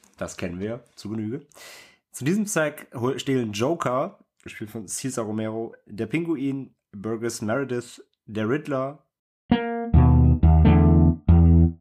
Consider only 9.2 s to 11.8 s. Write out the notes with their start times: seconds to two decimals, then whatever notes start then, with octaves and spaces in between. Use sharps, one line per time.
9.51 A#3
9.94 D#2 B2
10.43 D#2
10.65 E2 D3 A3
11.29 E2